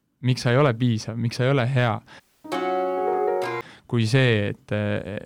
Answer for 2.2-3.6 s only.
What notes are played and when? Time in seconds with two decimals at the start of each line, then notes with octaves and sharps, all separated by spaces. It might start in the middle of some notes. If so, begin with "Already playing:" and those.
2.44 D#4
2.52 F#3 C#4 F4 F#4
2.97 G#4
3.07 A#4
3.12 G#4
3.27 A#4
3.42 B2 A#3 F4